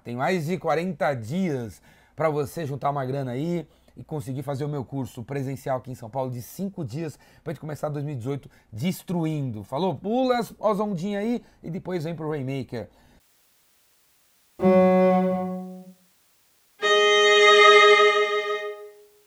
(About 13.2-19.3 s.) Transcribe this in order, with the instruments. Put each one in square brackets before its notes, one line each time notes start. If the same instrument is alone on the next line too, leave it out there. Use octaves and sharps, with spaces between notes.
[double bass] F#3
[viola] G#4 D#5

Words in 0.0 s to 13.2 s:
Tem mais de 40 dias para você juntar uma grana aí e conseguir fazer o meu curso presencial aqui em São Paulo de cinco dias pra gente começar 2018 destruindo. Falou? Pula as ondinhas aí e depois vem pro Rainmaker.